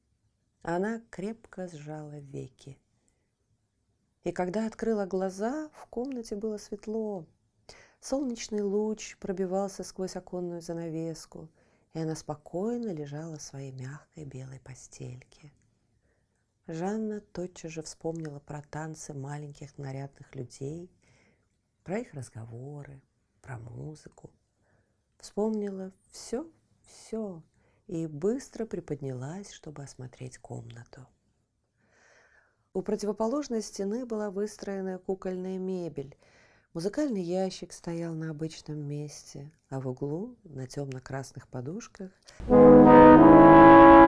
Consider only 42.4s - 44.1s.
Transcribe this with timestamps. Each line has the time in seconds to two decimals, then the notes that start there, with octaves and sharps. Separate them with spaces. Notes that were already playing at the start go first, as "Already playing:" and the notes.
42.50 G#2 D#3 G#3 B3
42.84 B3 D#4
43.17 C#4 E4